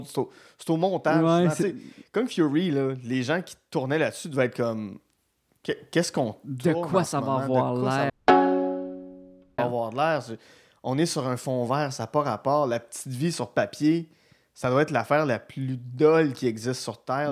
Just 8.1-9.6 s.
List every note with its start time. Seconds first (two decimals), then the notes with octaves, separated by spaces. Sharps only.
8.28 F#3 C#4 F#4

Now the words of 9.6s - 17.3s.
va avoir de l'air? C'est- On est sur un fond vert, ça n'a pas rapport. La petite vie sur papier, ça doit être l'affaire la plus dolle qui existe sur Terre.